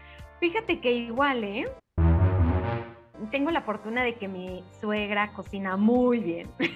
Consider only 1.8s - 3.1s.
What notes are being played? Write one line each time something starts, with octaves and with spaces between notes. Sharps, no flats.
E2
F#2
E2
F#2
A#2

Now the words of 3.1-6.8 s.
Tengo la fortuna de que mi suegra cocina muy bien.